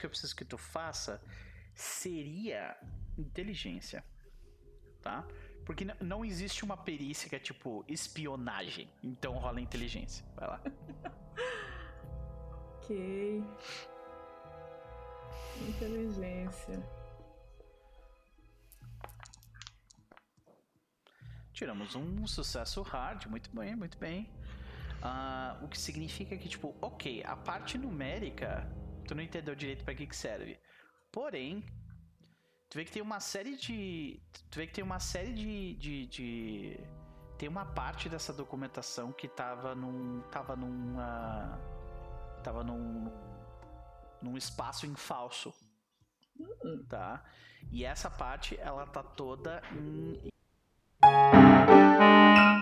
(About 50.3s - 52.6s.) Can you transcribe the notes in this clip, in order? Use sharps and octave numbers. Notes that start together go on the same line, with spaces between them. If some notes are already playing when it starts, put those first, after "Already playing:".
C#3 G#5
D2 G2 C3
G3 D4 G4 A4
G#3
F6 D#7 E7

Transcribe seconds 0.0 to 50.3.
que eu preciso que tu faça seria inteligência, tá? Porque não existe uma perícia que é tipo espionagem, então rola inteligência. Vai lá. ok. Inteligência. Tiramos um sucesso hard, muito bem, muito bem. Uh, o que significa que, tipo, ok, a parte numérica, tu não entendeu direito para que, que serve. Porém, tu vê que tem uma série de. Tu vê que tem uma série de, de, de. Tem uma parte dessa documentação que tava num. Tava num. Uh, tava num. num espaço em falso. Tá? E essa parte ela tá toda em